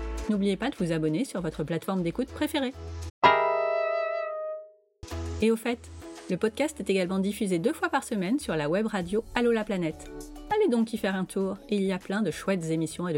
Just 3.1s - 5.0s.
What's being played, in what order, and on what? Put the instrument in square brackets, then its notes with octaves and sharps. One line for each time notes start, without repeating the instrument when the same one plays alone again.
[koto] G4 G#4 A#4 [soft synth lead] D#5 [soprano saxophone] E5 [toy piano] B5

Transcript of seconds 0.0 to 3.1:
n'oubliez pas de vous abonner sur votre plateforme d'écoute préférée.